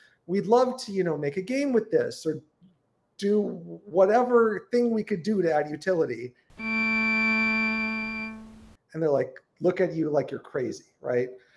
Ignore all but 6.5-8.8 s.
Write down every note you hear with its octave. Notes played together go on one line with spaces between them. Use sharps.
A3 D7